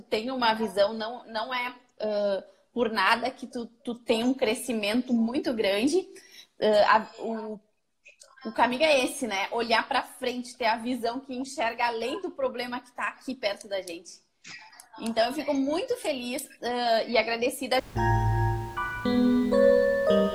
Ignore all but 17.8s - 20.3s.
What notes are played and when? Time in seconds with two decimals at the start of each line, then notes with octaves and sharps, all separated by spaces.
17.95 G#1 A2 F4 G5 A#5 G#6
18.77 B5 D6 F#6
19.05 G#3 B3
19.52 B4 C#5 A6
20.07 G3 A#4 D#5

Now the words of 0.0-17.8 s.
tem uma visão, não, não é uh, por nada que tu, tu tem um crescimento muito grande. Uh, a, o, o caminho é esse, né? Olhar para frente, ter a visão que enxerga além do problema que está aqui perto da gente. Então, eu fico muito feliz uh, e agradecida,